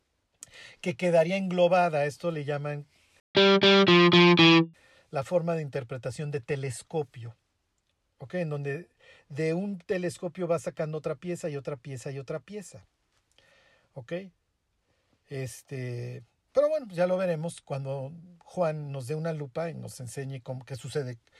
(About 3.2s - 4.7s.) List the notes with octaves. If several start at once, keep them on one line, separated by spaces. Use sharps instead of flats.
G3
G3
F3
F3
E3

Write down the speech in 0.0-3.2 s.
que quedaría englobada, esto le llaman